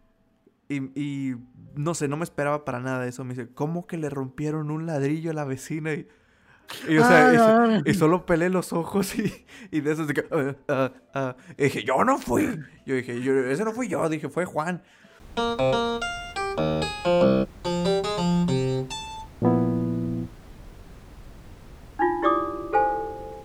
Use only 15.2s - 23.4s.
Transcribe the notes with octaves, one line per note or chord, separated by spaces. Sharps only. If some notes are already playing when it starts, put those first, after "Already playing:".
A#3
C3
A#3
F5
G4
D#2
G#4
F3
C2
F3
G3
G#3
F3
C3
A5
A#2 F3 B3 E4
D4 D#4 F4
E4 G4 D5 D6 D#6
G4 A4 C5 F5 G#5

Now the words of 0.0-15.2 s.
Y, no sé, no me esperaba para nada eso. Me dice, ¿cómo que le rompieron un ladrillo a la vecina? Y, o sea, y, solo pelé los ojos y, y de eso que, ah, ah, ah". dije, yo no fui. Yo dije, yo, ese no fui yo, dije, fue Juan.